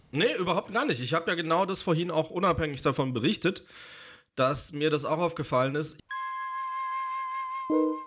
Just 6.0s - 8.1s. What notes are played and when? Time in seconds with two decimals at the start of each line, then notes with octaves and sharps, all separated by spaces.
6.11 C6 G#6
7.70 D#4 A#4 B4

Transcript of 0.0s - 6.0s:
Nee, überhaupt gar nicht. Ich habe ja genau das vorhin auch unabhängig davon berichtet, dass mir das auch aufgefallen ist.